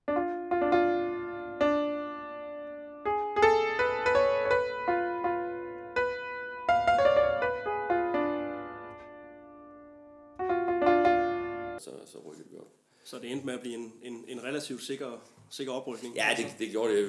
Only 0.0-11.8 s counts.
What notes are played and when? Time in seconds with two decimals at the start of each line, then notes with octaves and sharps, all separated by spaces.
0.08 D4
0.16 F4
0.51 F4
0.61 D4
0.72 F4
1.61 D4
3.05 G#4
3.36 G#4
3.42 A4
3.79 B4
4.06 B4
4.15 C#5
4.45 C#5
4.51 B4
4.88 F4
5.24 F4
5.96 B4
6.69 F5
6.87 F5
6.98 C#5
7.05 D5
7.17 D5
7.23 C#5
7.42 B4
7.66 G#4
7.90 F4
8.14 D4
10.39 F#4
10.49 F4
10.68 F4
10.82 D4
10.86 F4
11.05 F4